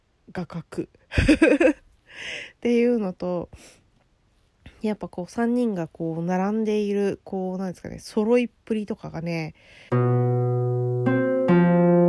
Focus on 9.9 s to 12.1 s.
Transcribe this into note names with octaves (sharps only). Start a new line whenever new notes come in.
B2
C4
F3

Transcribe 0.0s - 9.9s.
画角 っていうのと やっぱこう3人がこう並んでいるこうなんですかね揃いっぷりとかがね